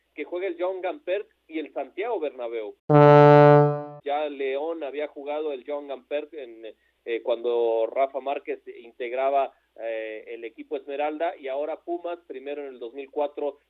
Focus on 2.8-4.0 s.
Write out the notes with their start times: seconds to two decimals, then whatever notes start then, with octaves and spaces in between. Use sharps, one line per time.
2.91 D3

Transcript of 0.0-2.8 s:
que juegue el John Gampert y el Santiago Bernabéu.